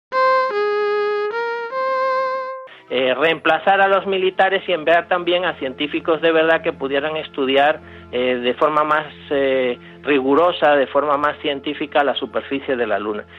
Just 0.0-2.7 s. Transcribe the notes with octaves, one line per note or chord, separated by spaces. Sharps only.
C5
G#4
A#4
C5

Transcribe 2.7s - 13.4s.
Eh, reemplazar a los militares y enviar también a científicos de verdad que pudieran estudiar eh, de forma más eh, rigurosa, de forma más científica la superficie de la Luna.